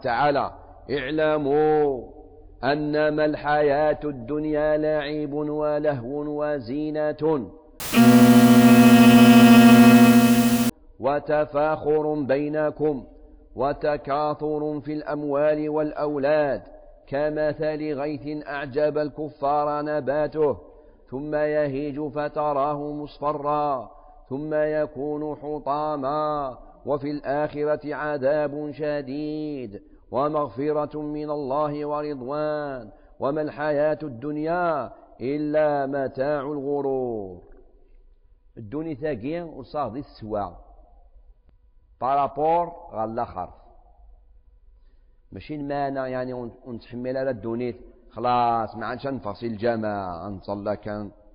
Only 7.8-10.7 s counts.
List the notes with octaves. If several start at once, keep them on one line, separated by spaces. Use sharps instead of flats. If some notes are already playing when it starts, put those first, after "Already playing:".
B2 A#3